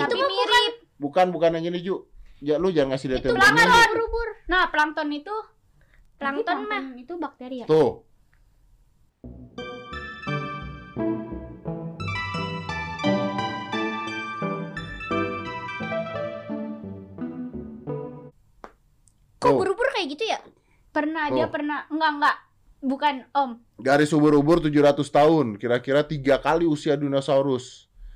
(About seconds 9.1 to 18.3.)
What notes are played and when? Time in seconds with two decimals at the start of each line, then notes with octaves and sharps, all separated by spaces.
9.24 B1
9.58 B2 B3 D6 G6
9.92 D2 E6 A6
10.22 E6
10.27 D3 G3 D6 G6
10.62 B1
10.96 B2 A3 E4
11.31 B1
11.65 A2 E3
11.99 G1 E6
12.08 D6
12.15 B5 E6
12.34 G2 E3 B5 E6
12.69 E2 A5 D6
12.99 D6
13.03 B2 G3 D4 G5 B5
13.38 A2 G5 B5
13.72 A3 E4 A5 D6
14.07 A2 D6 G6
14.42 E3 G3 D4
14.76 G1 E6 A6
15.00 E6
15.10 G2 G3 B3 E4 D6 G6
15.45 B1 B5 E6
15.68 D6 G6
15.80 A2 E3 G5
15.92 E5
16.06 E5
16.14 A2 D5
16.49 A3 D4
16.83 G2
17.18 E3 B3
17.53 D2
17.87 D3 B3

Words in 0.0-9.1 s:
Tapi mirip. Bukan bukan yang ini ju. Ya lu jangan ngasih lihat Itu loh ubur-ubur. Nah, plankton itu Plankton mah. itu bakteri ya? Tuh.